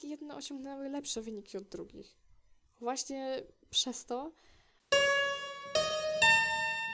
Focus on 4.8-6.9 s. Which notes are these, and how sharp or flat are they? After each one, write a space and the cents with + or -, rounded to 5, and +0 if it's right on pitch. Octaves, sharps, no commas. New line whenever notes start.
C#5 +20
D#5 -5
A5 +45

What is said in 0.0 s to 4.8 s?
jedne osiągnęły lepsze wyniki od drugich. Właśnie przez to,